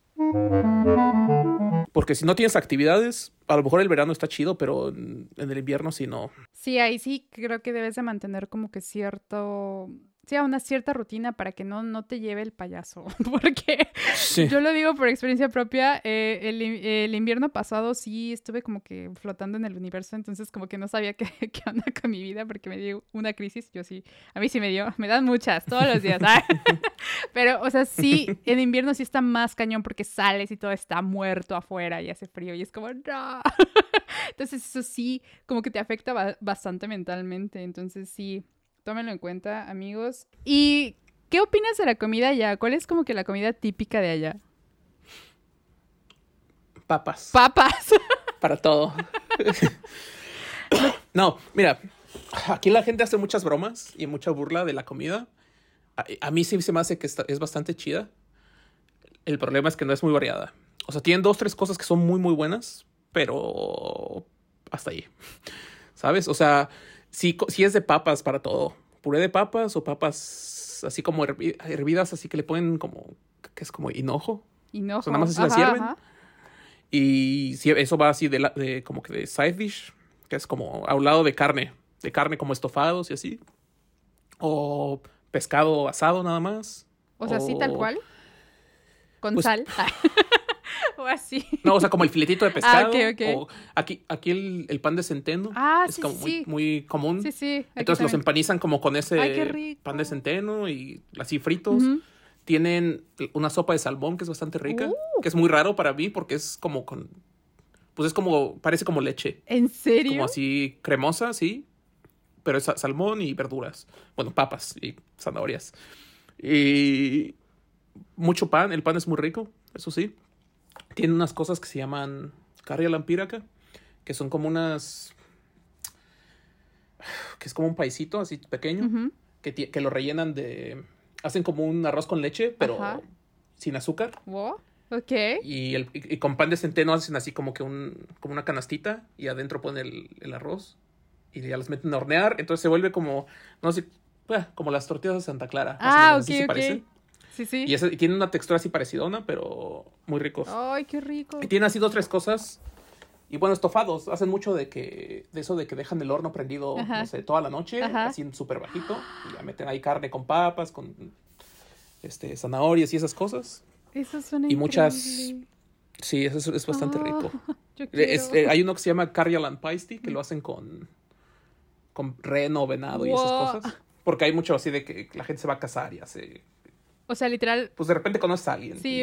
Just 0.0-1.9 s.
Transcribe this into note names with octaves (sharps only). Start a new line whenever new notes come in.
D#4
G#2
G2
A3
F2
B3
A3
D3
E4
G#3
E3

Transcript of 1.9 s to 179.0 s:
porque si no tienes actividades, a lo mejor el verano está chido, pero en, en el invierno sí no. Sí, ahí sí creo que debes de mantener como que cierto, sí, a una cierta rutina para que no, no te lleve el payaso. Porque Sí. yo lo digo por experiencia propia, eh, el, el invierno pasado sí estuve como que flotando en el universo, entonces como que no sabía qué, qué onda con mi vida porque me dio una crisis. Yo sí, a mí sí me dio, me dan muchas todos los días. ¿sabes? Pero, o sea, sí, en invierno sí está más cañón porque sales y todo está muerto afuera y hace frío y es como, no. Entonces eso sí, como que te afecta ba- bastante mentalmente. Entonces sí, tómenlo en cuenta, amigos. ¿Y qué opinas de la comida allá? ¿Cuál es como que la comida típica de allá? Papas. Papas. para todo. no, mira, aquí la gente hace muchas bromas y mucha burla de la comida. A, a mí sí se me hace que está- es bastante chida. El problema es que no es muy variada. O sea, tienen dos, tres cosas que son muy, muy buenas, pero hasta ahí. ¿Sabes? O sea, sí, es de papas para todo. Puré de papas o papas así como hervi- hervidas, así que le ponen como, que es como hinojo. Y no. O sea, nada más así la sirven. Y eso va así de, la- de como que de side dish, que es como a un lado de carne, de carne como estofados y así. O pescado asado nada más. O sea, sí, tal cual. Con Pues- sal. o así. No, o sea, como el filetito de pescado. ok, ok. O aquí, aquí el, el pan de centeno. Ah, es sí, como sí, muy, común. Sí, sí. Entonces los empanizan como con ese Ay, pan de centeno y así fritos. Tienen una sopa de salmón que es bastante rica, Uh. que es muy raro para mí porque es como con, pues es como, parece como leche, ¿En serio? como así cremosa, sí, pero es sa- salmón y verduras, bueno, papas y zanahorias. Y mucho pan, el pan es muy rico, eso sí. Tiene unas cosas que se llaman carria lampíraca, que son como unas, que es como un paisito así pequeño que, que lo rellenan de... Hacen como un arroz con leche, pero Ajá. sin azúcar. Wow. Ok. Y, el, y, con pan de centeno hacen así como que un, como una canastita y adentro ponen el, el arroz y ya las meten a hornear. Entonces se vuelve como, no sé, ah, como las tortillas de Santa Clara. Ah, ok, ok. Sí, sí. Y, tiene una textura así parecidona, pero muy ricos. Ay, qué rico. Y tiene así dos, tres cosas. Y bueno, estofados. Hacen mucho de que de eso de que dejan el horno prendido, Ajá. no sé, toda la noche, Ajá. así súper bajito. Y ya meten ahí carne con papas, con este zanahorias y esas cosas. Eso suena Y muchas-. Sí, eso es, es bastante Ah, rico. Es- eh, hay uno que se llama Carrialand Pasty, que lo hacen con, con reno, venado y esas cosas. Porque hay mucho así de que la gente se va a casar y hace... O sea, literal. Pues de repente conoces a alguien Sí.